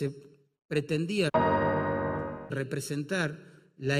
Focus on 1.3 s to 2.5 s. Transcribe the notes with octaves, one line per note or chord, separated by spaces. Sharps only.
G1 D#2 D#5 A#5